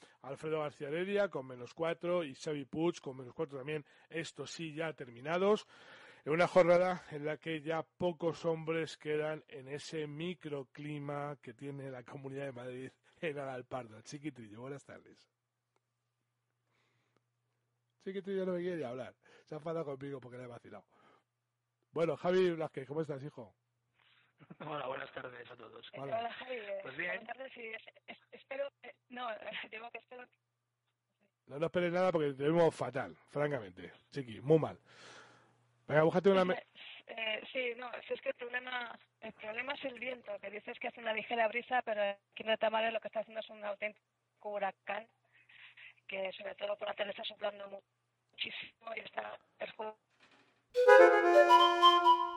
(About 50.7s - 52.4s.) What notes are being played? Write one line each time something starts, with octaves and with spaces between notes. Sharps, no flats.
B4
G#4 B4 C5
F4 A4
G#4
F4
D5
B5
C6
C6
B5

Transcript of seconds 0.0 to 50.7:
Alfredo García Heredia con menos cuatro y Xavi Puig con menos cuatro también. Estos sí ya terminados. En una jornada en la que ya pocos hombres quedan en ese microclima que tiene la Comunidad de Madrid en Alalpardo. Chiquitrillo, buenas tardes. Chiquitrillo no me quiere hablar. Se ha enfadado conmigo porque le he vacilado. Bueno, Javi Blasquez, ¿cómo estás, hijo? Hola, buenas tardes a todos. Hola. Hola, Javi. eh, Pues bien. Buenas tardes y es- es- espero. eh, No, digo que espero. No nos esperes nada porque te vemos fatal, francamente. Chiqui, muy mal. Venga, búscate una... me- Eh, sí, no, si es que el problema, el problema es el viento, que dices que hace una ligera brisa, pero aquí en Retamare lo que está haciendo es un auténtico huracán, sobre todo por la tele está soplando mu- muchísimo y está perjudicando